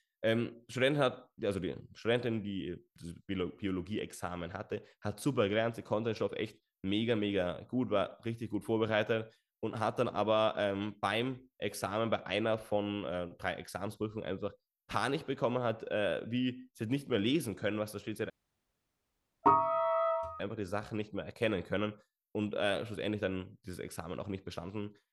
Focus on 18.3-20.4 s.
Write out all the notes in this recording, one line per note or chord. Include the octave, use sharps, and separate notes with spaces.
E5 A#5 C#6 D#6